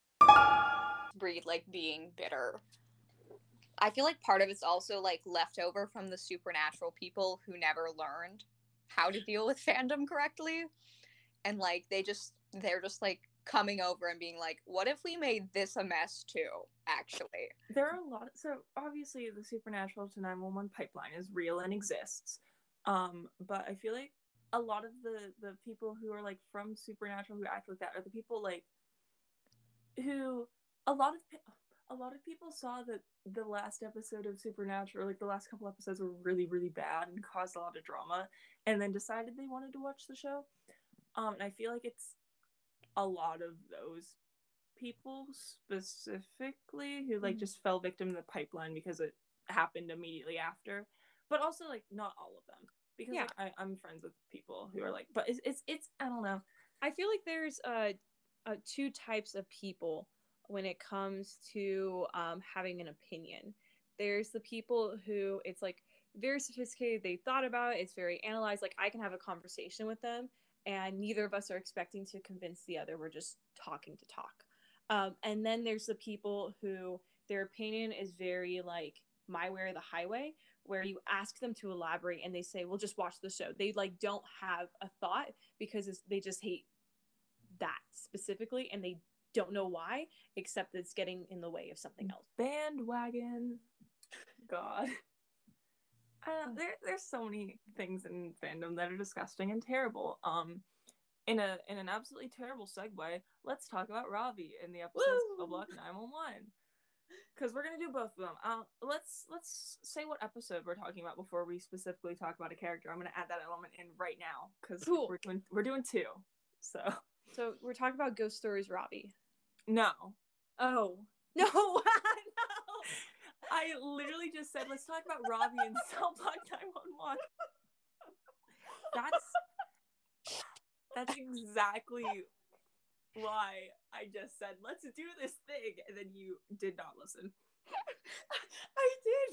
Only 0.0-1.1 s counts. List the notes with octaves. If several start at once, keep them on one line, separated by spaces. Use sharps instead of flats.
D6
G#5
F6